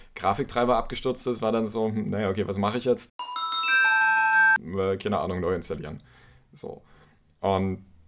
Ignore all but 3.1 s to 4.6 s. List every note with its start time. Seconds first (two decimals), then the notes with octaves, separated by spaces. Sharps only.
3.19 B5
3.36 E6
3.52 E6
3.63 E7
3.68 G6 D7
3.84 A5
4.01 A5
4.17 A5
4.33 G6